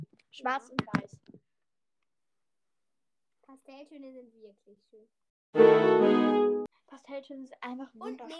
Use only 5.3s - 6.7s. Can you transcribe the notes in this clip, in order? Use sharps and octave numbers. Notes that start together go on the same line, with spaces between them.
D#3 A3 E4 F#4 A4
G#3 B3 D#4 G#4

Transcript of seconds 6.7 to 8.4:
Pastelltöne sind einfach Und wunderschön.